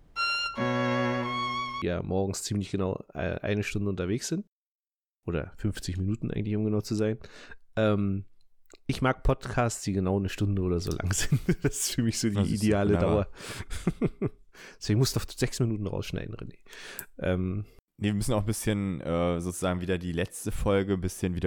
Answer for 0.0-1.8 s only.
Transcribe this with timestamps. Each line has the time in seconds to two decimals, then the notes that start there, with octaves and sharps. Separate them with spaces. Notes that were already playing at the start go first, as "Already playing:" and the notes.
0.18 F6
0.57 B2 C#5
1.25 C#6